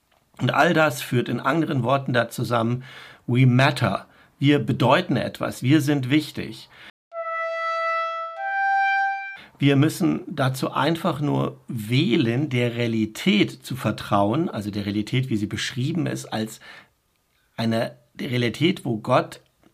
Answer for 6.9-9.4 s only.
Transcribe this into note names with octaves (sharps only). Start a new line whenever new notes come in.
E5
G5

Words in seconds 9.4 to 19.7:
Wir müssen dazu einfach nur wählen, der Realität zu vertrauen, also der Realität, wie sie beschrieben ist, als eine Realität, wo Gott